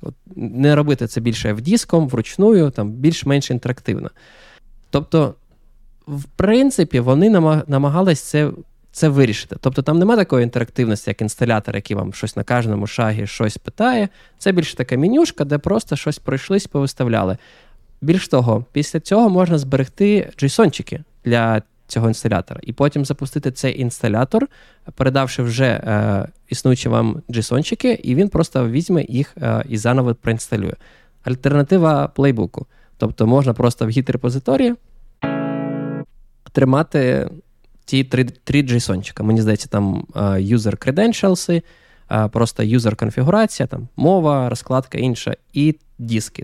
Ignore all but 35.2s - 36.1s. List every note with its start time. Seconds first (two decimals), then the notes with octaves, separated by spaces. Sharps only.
35.23 C#3 E3 A3 C#4